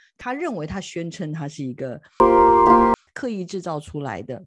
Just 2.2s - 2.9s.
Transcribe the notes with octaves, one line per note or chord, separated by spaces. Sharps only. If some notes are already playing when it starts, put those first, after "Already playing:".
Already playing: A#3 F4 G4 A#4 C5
A#3 F4 G4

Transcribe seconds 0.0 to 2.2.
他认为他宣称他是一个